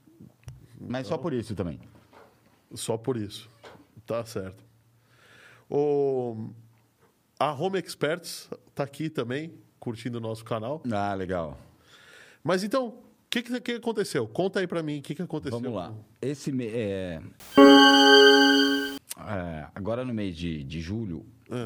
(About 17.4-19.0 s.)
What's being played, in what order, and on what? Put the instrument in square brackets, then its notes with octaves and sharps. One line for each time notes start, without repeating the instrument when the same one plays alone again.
[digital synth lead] C#4 [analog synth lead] G#4 [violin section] F#6 G6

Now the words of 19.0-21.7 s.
é, agora no mês de, de julho, É.